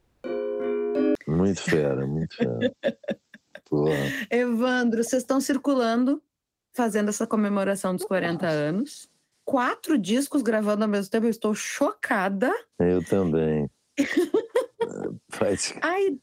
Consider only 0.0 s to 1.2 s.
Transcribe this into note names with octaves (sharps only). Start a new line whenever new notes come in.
B3 F4 G#4 C5
B3 F4 G#4
C4 D#4 G#4 D5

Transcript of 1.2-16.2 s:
muito fera, muito fera. Evandro, vocês estão circulando, fazendo essa comemoração dos 40 anos. Quatro discos gravando ao mesmo tempo, eu estou chocada. Eu também. Faz- A,